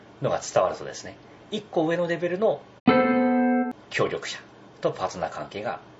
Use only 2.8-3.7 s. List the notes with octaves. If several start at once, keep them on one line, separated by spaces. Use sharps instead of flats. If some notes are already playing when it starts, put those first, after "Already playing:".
B3 A4 C5